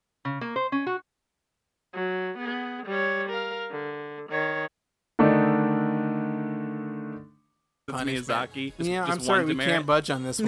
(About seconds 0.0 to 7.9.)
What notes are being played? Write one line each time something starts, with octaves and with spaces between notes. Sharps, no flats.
C#3
A#3
C5
C#4
F#4
F#3
B3 G#4
G3 C#5
A#4 F5
D3
D#3 C#5
D3 D#3 A3 D4 D#4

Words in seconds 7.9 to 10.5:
Miyazaki? Just- Yeah, just I'm sorry, one we demerit? can't budge on this one.